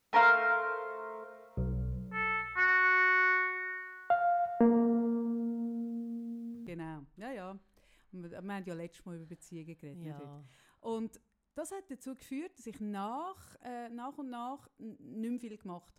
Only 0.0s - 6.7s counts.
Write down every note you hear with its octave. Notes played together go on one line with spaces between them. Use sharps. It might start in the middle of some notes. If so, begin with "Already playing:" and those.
A3 A#4 C5 F5
B1
A4
F#4
F5
A#3